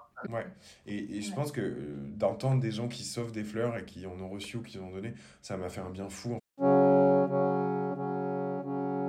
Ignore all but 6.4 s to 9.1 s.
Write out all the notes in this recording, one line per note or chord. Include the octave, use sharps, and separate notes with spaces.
C#3 F#3 C#4
C#3 F#3 C#4
C#3 F#3 C#4
C#3 F#3 C#4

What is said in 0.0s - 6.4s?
Ouais, et, et je pense que euh, d'entendre des gens qui sauvent des fleurs et qui en ont reçu ou qui en ont donné, ça m'a fait un bien fou en